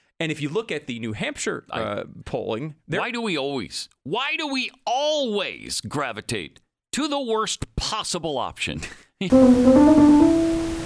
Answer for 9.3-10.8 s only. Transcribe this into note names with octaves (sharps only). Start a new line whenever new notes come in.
C4
B3
B3
C4
D4
D#4
D4
D4
E4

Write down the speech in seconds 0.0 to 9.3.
And if you look at the New Hampshire uh, polling, Why do we always? Why do we always gravitate to the worst possible option?